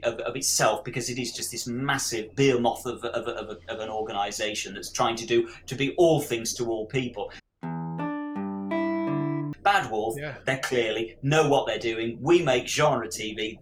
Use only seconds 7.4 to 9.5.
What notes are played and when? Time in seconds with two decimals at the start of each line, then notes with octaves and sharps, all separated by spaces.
7.63 E2
7.99 D4
8.36 G2
8.71 E4
9.07 D3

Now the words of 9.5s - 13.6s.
Bad Wolf, yeah. they clearly know what they're doing. We make genre TV.